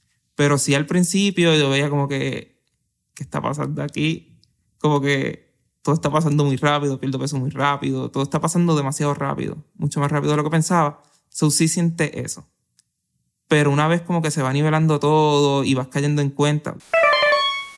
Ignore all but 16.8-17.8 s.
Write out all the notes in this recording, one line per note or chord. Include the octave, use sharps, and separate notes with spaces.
E5
D5
C6
D5
C#6